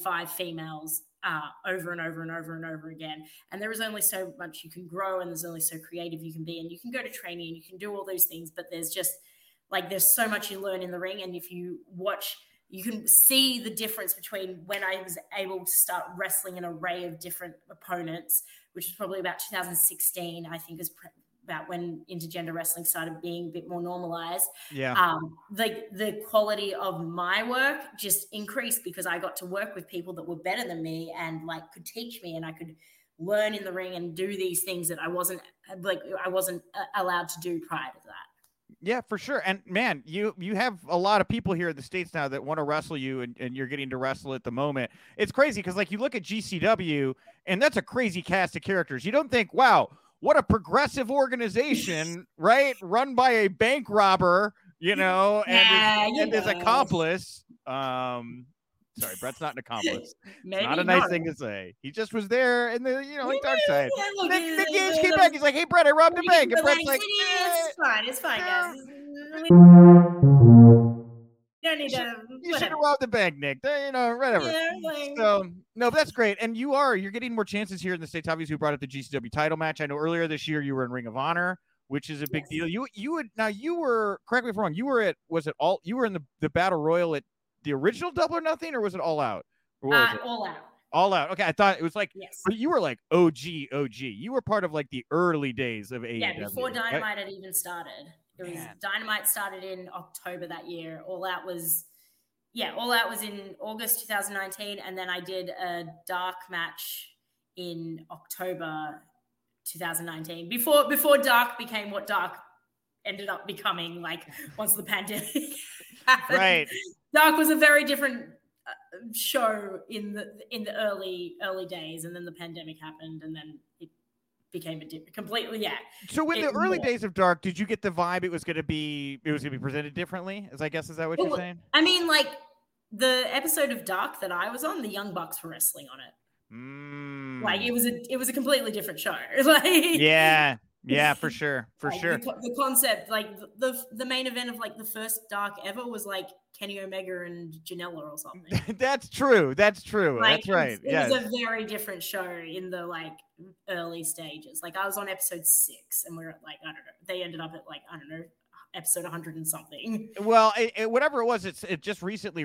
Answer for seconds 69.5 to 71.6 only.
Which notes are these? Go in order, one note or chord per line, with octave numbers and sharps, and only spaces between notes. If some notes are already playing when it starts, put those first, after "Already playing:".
Already playing: F3
C#3
A#2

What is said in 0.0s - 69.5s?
five females uh, over and over and over and over again. And there is only so much you can grow and there's only so creative you can be. And you can go to training and you can do all those things but there's just like there's so much you learn in the ring. And if you watch you can see the difference between when I was able to start wrestling an array of different opponents, which was probably about 2016, I think is about when intergender wrestling started being a bit more normalized. Yeah. Um, the the quality of my work just increased because I got to work with people that were better than me and like could teach me and I could learn in the ring and do these things that I wasn't like I wasn't uh, allowed to do prior to that. Yeah, for sure. And man, you you have a lot of people here in the states now that want to wrestle you, and, and you're getting to wrestle at the moment. It's crazy because like you look at GCW, and that's a crazy cast of characters. You don't think, wow, what a progressive organization, right? Run by a bank robber, you know, and, Yeah, his, and his accomplice. Um, sorry, Brett's not an accomplice. Not a nice thing to say. He just was there in the you know in dark side. Nick, Nick Gage came back. He's like, "Hey, Brett, I robbed a bank," and Brett's like, it's fine, it's fine, guys. We